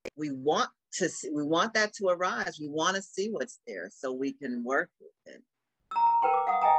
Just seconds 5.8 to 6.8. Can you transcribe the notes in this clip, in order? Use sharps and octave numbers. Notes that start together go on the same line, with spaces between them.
A#5 E6
A#5
A#4 B4 G5 C6
D6
F5 F#5 D#6
D#5 E5 G5 G#5 A#5 D#6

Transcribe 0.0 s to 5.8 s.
we want to see, we want that to arise. We want to see what's there so we can work with it,